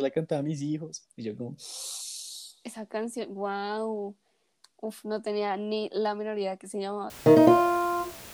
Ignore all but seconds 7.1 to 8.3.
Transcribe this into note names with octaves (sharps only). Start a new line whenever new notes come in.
D#3
D#4
F4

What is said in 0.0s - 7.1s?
la cantaba a mis hijos. Y yo como, Esa canción, wow. Uf, no tenía ni la menor idea que se llamaba